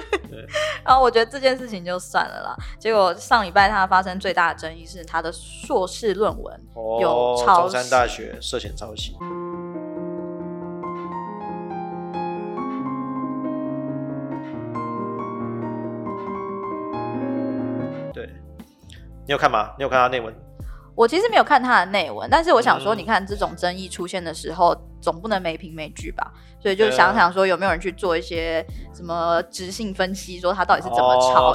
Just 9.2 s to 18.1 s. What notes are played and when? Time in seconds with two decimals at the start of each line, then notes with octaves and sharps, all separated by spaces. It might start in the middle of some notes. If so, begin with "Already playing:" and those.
Already playing: F3 C6
9.30 F3
9.53 F3
9.74 D#4
9.96 F3
10.18 F3
10.40 F3
10.61 F3
10.83 F3 C6
11.04 F3
11.12 A#5
11.26 G#3
11.41 G#5
11.49 F3
11.70 F3 G5
11.92 F3
12.14 F3 G#5
12.36 G#3
12.57 C4 C#6
12.79 C#3
12.86 C6
13.00 C4
13.16 C6
13.22 D#4
13.44 D#4
13.66 C#3
13.88 C#3
14.09 C#3
14.31 D#4 A#5
14.53 A#2
14.74 A#3 C6
14.97 G3
15.18 A#3 C#6
15.40 A#2
15.62 D#4 A#5
15.84 D#4
16.06 G3 C6
16.27 G3 C6
16.35 C#6
16.49 G3
16.63 C6
16.71 D#4
16.93 A#2 G#5
17.14 C4
17.21 C#5
17.36 D#4
17.50 C#5
17.58 A#2
17.79 D#3 C#5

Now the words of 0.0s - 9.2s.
对。然后我觉得这件事情就算了啦。结果上礼拜他发生最大的争议是他的硕士论文有抄中山大学涉嫌抄袭。